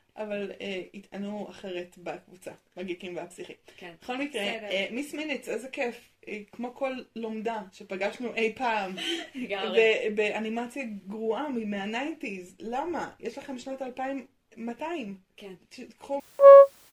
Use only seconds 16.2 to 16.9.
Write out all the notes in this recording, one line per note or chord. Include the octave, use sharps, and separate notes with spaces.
C#5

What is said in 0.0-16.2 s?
אבל אה, יטענו אחרת בקבוצה, בגיקים והפסיכי. כן. בכל מקרה. אה, מיס מיניץ, איזה כיף. אה, כמו כל לומדה שפגשנו אי פעם, באנימציה גרועה מה-90's. למה? יש לכם שנת 2200. כן. תקחו